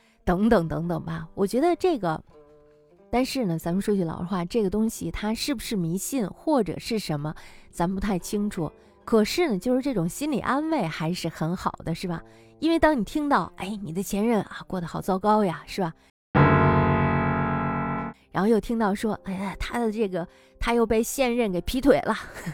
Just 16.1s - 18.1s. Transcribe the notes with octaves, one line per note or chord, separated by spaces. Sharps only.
F#1 D2